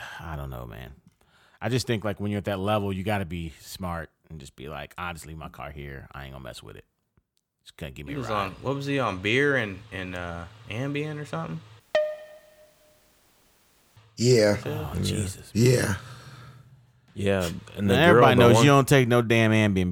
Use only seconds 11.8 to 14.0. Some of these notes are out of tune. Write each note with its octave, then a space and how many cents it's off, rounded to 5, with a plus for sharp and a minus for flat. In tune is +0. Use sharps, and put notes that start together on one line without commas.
D#5 -30